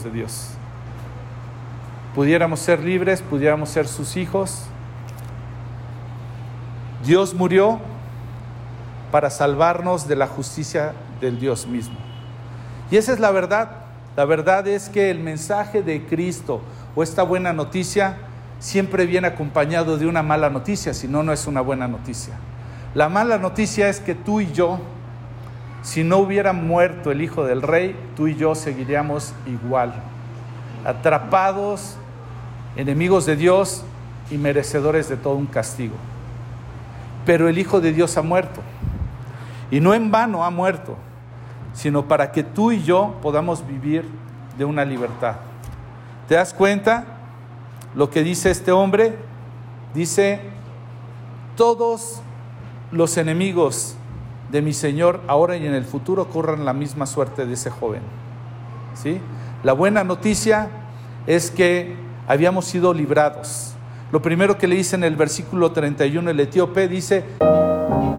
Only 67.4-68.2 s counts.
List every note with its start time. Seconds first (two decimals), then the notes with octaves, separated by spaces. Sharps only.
67.41 F2 D#3 A#3 D#5
67.89 F1 D#2 C#3